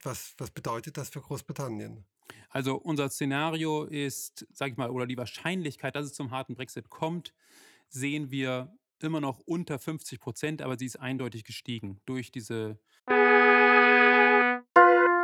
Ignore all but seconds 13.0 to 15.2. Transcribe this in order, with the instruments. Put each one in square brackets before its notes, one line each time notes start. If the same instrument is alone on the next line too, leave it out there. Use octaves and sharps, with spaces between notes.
[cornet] B3 [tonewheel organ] G#4 G#5
[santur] F4 [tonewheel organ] B4